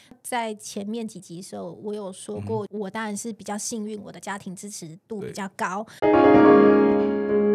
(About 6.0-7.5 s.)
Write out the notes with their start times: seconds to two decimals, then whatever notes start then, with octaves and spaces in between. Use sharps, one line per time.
6.02 D#4 G#4
6.13 C#4 F4
6.24 D#4 G#4
6.34 A#3 D#4
6.45 G#3 C#4
7.29 G#3